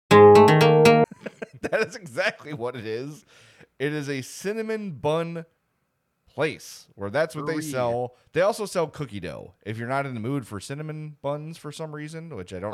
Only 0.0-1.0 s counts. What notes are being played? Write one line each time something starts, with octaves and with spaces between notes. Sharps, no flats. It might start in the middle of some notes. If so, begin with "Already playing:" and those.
G#2 G#3
A3
D#3
A#3
A#3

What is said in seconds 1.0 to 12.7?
that is exactly what it is. It is a cinnamon bun place where that's what they sell. They also sell cookie dough. If you're not in the mood for cinnamon buns for some reason, which I don't